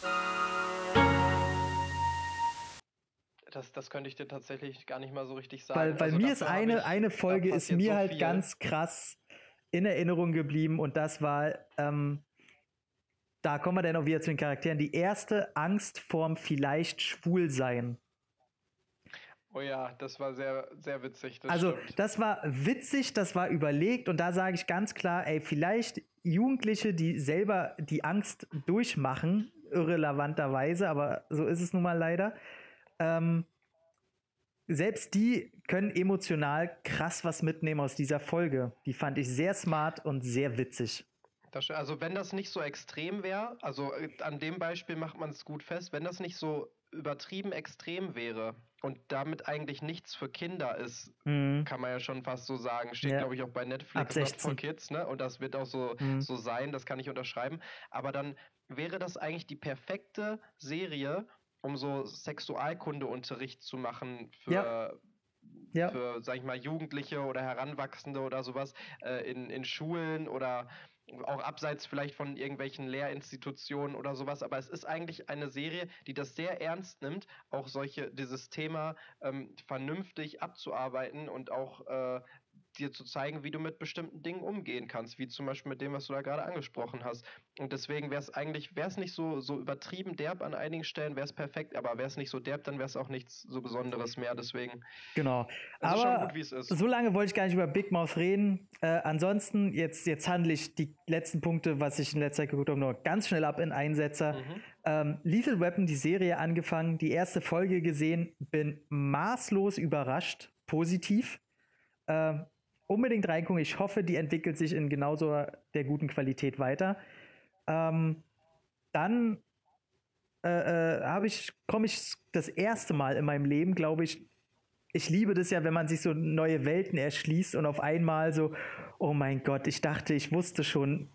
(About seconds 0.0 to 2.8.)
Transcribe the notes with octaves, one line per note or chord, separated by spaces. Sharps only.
A2 F#3 D#6 F6
F2 C#3 A#3 C#4 C#5 A#5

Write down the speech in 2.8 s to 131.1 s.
Das, das könnte ich dir tatsächlich gar nicht mal so richtig sagen. Weil, weil also mir ist eine, ich, eine Folge ist mir so halt viel. ganz krass in Erinnerung geblieben und das war, ähm, da kommen wir dann auch wieder zu den Charakteren, die erste Angst vorm vielleicht Schwulsein. Oh ja, das war sehr, sehr witzig. Das also, stimmt. das war witzig, das war überlegt und da sage ich ganz klar, ey, vielleicht Jugendliche, die selber die Angst durchmachen, irrelevanterweise, aber so ist es nun mal leider. Ähm, selbst die können emotional krass was mitnehmen aus dieser Folge. Die fand ich sehr smart und sehr witzig. Das, also wenn das nicht so extrem wäre, also äh, an dem Beispiel macht man es gut fest, wenn das nicht so übertrieben extrem wäre und damit eigentlich nichts für Kinder ist, mhm. kann man ja schon fast so sagen. Steht, ja. glaube ich, auch bei Netflix Not for Kids, ne? Und das wird auch so, mhm. so sein, das kann ich unterschreiben. Aber dann wäre das eigentlich die perfekte Serie, um so Sexualkundeunterricht zu machen für. Ja. Ja. für, sag ich mal, Jugendliche oder Heranwachsende oder sowas äh, in, in Schulen oder auch abseits vielleicht von irgendwelchen Lehrinstitutionen oder sowas, aber es ist eigentlich eine Serie, die das sehr ernst nimmt, auch solche, dieses Thema ähm, vernünftig abzuarbeiten und auch äh, dir zu zeigen, wie du mit bestimmten Dingen umgehen kannst, wie zum Beispiel mit dem, was du da gerade angesprochen hast. Und deswegen wäre es eigentlich, wäre es nicht so, so übertrieben derb an einigen Stellen, wäre es perfekt, aber wäre es nicht so derb, dann wäre es auch nichts so Besonderes mehr. Deswegen. Genau. Aber gut, so lange wollte ich gar nicht über Big Mouth reden. Äh, ansonsten, jetzt, jetzt handle ich die letzten Punkte, was ich in letzter Zeit geguckt habe, nur ganz schnell ab in Einsetzer. Mhm. Ähm, Lethal Weapon, die Serie angefangen, die erste Folge gesehen, bin maßlos überrascht, positiv Äh, unbedingt reingucken. Ich hoffe, die entwickelt sich in genauso der guten Qualität weiter. Ähm, dann äh, äh, ich, komme ich das erste Mal in meinem Leben, glaube ich, ich liebe das ja, wenn man sich so neue Welten erschließt und auf einmal so, oh mein Gott, ich dachte, ich wusste schon